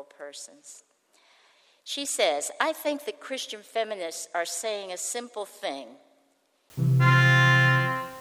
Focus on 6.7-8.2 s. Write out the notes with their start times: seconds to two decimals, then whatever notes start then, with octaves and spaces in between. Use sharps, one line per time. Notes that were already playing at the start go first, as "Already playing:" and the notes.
6.77 C3 E3 F3
7.01 C4 F4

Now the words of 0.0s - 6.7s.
persons. She says, I think that Christian feminists are saying a simple thing.